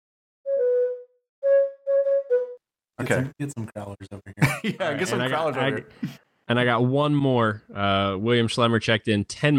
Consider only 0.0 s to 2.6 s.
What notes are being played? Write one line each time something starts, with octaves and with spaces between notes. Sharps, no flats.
C#5
B4
C#5
C#5
C#5
B4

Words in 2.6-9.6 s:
Get Okay. some, get some crowlers over here. yeah, get some and I got- over I- here. And I got one more. Uh, William Schlemmer checked in 10